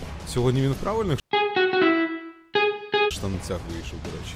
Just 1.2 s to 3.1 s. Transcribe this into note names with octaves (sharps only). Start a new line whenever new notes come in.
G#4
F#4
F#4
E4
G#4
G#4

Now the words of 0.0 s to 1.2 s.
Сьогодні він в правильних